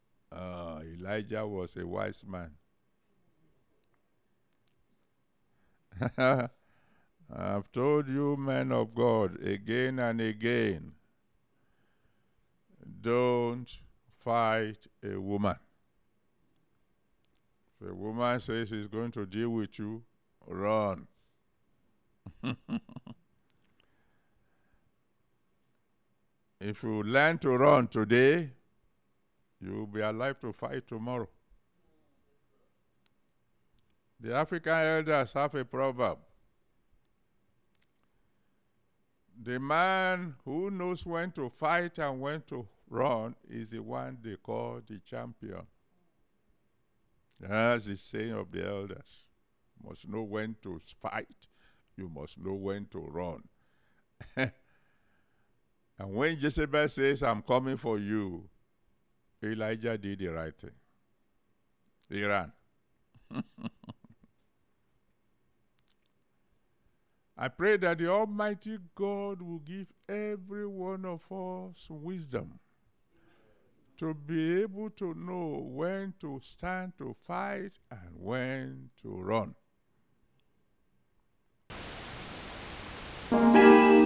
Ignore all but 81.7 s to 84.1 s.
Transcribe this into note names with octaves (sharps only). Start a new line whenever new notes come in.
G#3 A#3
A#3 D#4 G4 G#5 B5 E7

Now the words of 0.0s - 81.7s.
Uh, Elijah was a wise man. I've told you, men of God, again and again don't fight a woman. If a woman says she's going to deal with you, run. if you learn to run today, you will be alive to fight tomorrow. The African elders have a proverb. The man who knows when to fight and when to run is the one they call the champion. That's the saying of the elders. You must know when to fight. You must know when to run. and when Jezebel says, I'm coming for you, Elijah did the right thing. He ran. I pray that the Almighty God will give every one of us wisdom to be able to know when to stand to fight and when to run.